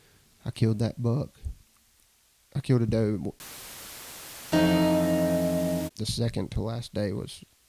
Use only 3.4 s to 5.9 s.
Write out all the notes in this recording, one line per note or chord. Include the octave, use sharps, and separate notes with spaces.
F2 E3 D#4